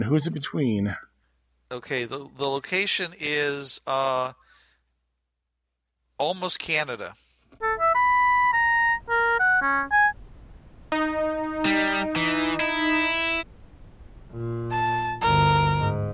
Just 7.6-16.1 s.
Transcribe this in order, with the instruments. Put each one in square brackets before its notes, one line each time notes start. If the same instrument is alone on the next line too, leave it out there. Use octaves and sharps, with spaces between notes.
[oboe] A4
E5
B5
A#5
A#4
F#5
C#4
G#5
[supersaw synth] D#4
[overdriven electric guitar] G3
E3
E4
[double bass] A#2
[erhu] A5
[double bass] G1 D2 [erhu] A#4
[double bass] G#2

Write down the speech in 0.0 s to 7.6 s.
Who's it between? okay, the the location is uh, almost Canada.